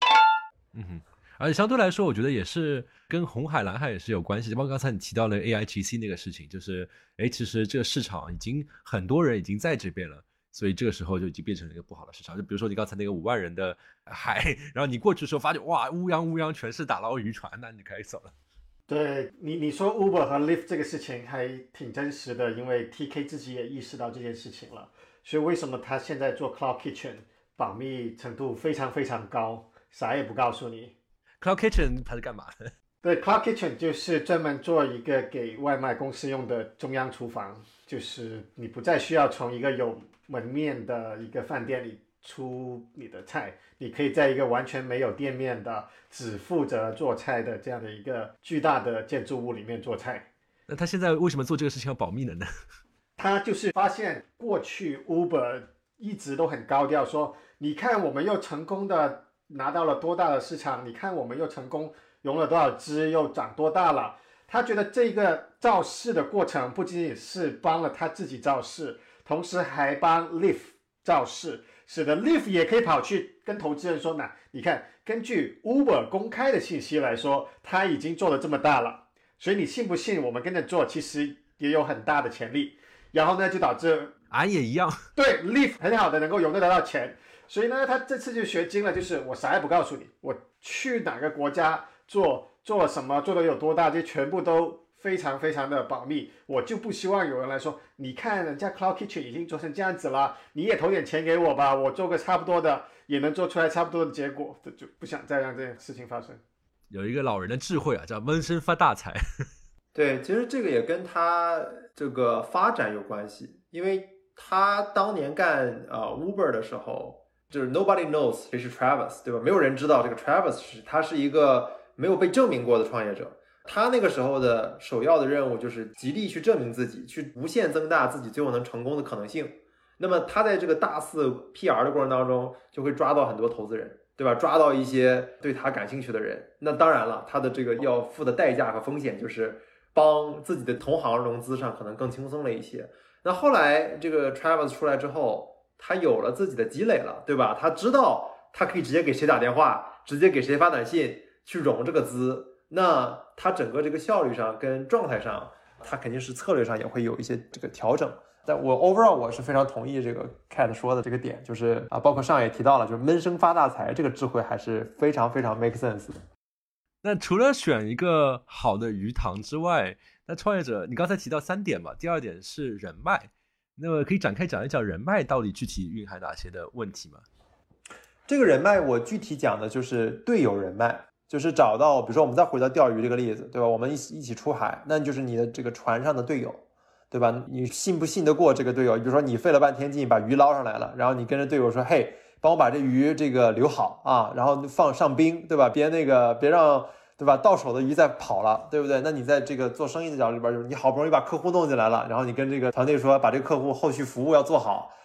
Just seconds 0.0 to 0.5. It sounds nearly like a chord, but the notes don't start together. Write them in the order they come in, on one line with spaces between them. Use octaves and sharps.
B5 A5 C#6 F6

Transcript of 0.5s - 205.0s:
嗯哼，而且相对来说，我觉得也是跟红海蓝海也是有关系。包括刚才你提到了 AIGC 那个事情，就是 哎，其实这个市场已经很多人已经在这边了。所以这个时候就已经变成了一个不好的市场。就比如说你刚才那个五万人的海， 然后你过去的时候发现哇，乌泱乌泱全是打捞渔船，那你可以走了。对你你说 Uber 和 Lyft 这个事情还挺真实的，因为 TK 自己也意识到这件事情了，所以为什么他现在做 Cloud Kitchen 保密程度非常非常高，啥也不告诉你。Cloud Kitchen 它是干嘛的？对，Cloud Kitchen 就是专门做一个给外卖公司用的中央厨房，就是你不再需要从一个有 门面的一个饭店里出你的菜，你可以在一个完全没有店面的、只负责做菜的这样的一个巨大的建筑物里面做菜。那他现在为什么做这个事情要保密了呢？他就是发现过去 Uber 一直都很高调说，你看我们又成功的拿到了多大的市场，你看我们又成功融了多少资，又长多大了。他觉得这个造势的过程不仅仅是帮了他自己造势，同时还帮 Lyft 造势，使得 Lyft 也可以跑去跟投资人说：“那你看，根据 Uber 公开的信息来说，他已经做的这么大了，所以你信不信我们跟着做，其实也有很大的潜力。” 然后呢，就导致俺也一样， 对 Leaf 很好的能够融得到钱，所以呢，他这次就学精了，就是我啥也不告诉你，我去哪个国家做做什么，做的有多大，这全部都非常非常的保密。我就不希望有人来说，你看人家 Cloud Kitchen 已经做成这样子了，你也投点钱给我吧，我做个差不多的，也能做出来差不多的结果，这就不想再让这件事情发生。有一个老人的智慧啊，叫闷声发大财。对，其实这个也跟他 这个发展有关系，因为他当年干呃 Uber 的时候，就是 nobody knows 谁是 Travis，对吧？没有人知道这个 Travis 是他是一个没有被证明过的创业者。他那个时候的首要的任务就是极力去证明自己，去无限增大自己最后能成功的可能性。那么他在这个大肆 PR 的过程当中，就会抓到很多投资人，对吧？抓到一些对他感兴趣的人。那当然了，他的这个要付的代价和风险就是。帮自己的同行融资上可能更轻松了一些。那后来这个 Travis 出来之后，他有了自己的积累了，对吧？他知道他可以直接给谁打电话，直接给谁发短信去融这个资。那它整个这个效率上跟状态上，它肯定是策略上也会有一些这个调整。但我 overall 我是非常同意这个 Cat 说的这个点，就是啊，包括上也提到了，就是闷声发大财这个智慧还是非常非常 make sense 的。那除了选一个好的鱼塘之外，那创业者，你刚才提到三点嘛，第二点是人脉，那么可以展开讲一讲人脉到底具体蕴含哪些的问题吗？这个人脉我具体讲的就是队友人脉，就是找到，比如说我们再回到钓鱼这个例子，对吧？我们一起一起出海，那就是你的这个船上的队友，对吧？你信不信得过这个队友？比如说你费了半天劲把鱼捞上来了，然后你跟着队友说，嘿。帮我把这鱼这个留好啊，然后放上冰，对吧？别那个别让对吧到手的鱼再跑了，对不对？那你在这个做生意的角度里边，就是你好不容易把客户弄进来了，然后你跟这个团队说，把这个客户后续服务要做好，